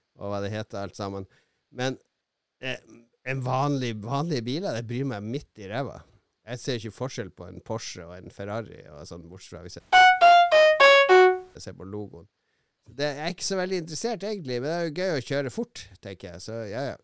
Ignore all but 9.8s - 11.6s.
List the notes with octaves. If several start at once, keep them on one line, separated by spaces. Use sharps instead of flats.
F#5
F5
D#5
C#5
F#4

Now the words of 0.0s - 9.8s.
og hva det heter, alt sammen. Men eh, en vanlig, vanlige biler, det bryr meg midt i ræva. Jeg ser ikke forskjell på en Porsche og en Ferrari, og sånn, bortsett fra hvis